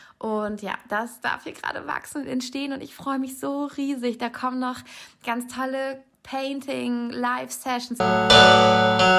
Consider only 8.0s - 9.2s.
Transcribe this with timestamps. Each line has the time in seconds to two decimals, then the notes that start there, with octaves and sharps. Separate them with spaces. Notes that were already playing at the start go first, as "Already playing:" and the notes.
Already playing: A2 F#3
8.30 A2 F#3 B4 D5
8.99 F#3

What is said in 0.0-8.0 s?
Und ja, das darf hier gerade wachsen und entstehen und ich freue mich so riesig. Da kommen noch ganz tolle Painting, Live-Sessions.